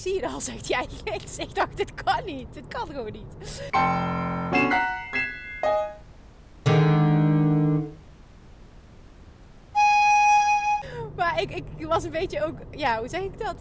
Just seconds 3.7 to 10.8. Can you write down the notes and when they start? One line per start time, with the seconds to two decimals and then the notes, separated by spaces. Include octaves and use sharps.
3.73 F1 G5 A5 C6 C#7
4.52 B2 D3 C#4 F#5 C7 E7
4.70 F#5 A#5 F#6 B6 C7
5.13 G#6 B6 C7 E7
5.63 D#5 G#5
6.66 D3 D#3 G#3
9.75 G#5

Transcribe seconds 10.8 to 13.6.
Maar ik, ik was een beetje ook, ja, hoe zeg ik dat?